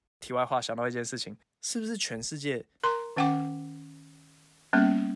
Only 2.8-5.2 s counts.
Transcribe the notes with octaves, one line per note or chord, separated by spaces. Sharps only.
A#4 A#5 C6
D#3 C#4 F#5 G5 D6
G3 A#3 B3 C#4